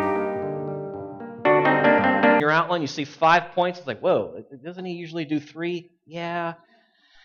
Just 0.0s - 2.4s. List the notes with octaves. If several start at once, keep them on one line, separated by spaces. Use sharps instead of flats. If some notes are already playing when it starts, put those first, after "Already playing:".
Already playing: G2 D#4 G4
A#3
D3
G3
G2
A#3
D3 D4 F#4
C4 D#4
G3
A#3 D4
G2
C4
A#3 D4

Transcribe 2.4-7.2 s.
your outline. You see five points. It's like, whoa, doesn't he usually do three? Yeah.